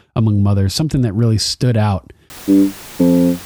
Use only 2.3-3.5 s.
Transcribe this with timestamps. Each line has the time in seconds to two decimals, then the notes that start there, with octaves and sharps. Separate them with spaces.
2.48 G2
2.99 F2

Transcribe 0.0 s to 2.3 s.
among mothers, something that really stood out,